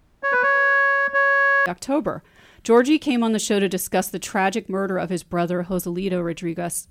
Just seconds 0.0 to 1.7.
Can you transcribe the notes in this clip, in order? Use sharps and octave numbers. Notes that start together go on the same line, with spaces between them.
C#5
B4
C#5
C#5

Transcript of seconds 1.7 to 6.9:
October. Georgie came on the show to discuss the tragic murder of his brother, Joselito Rodriguez,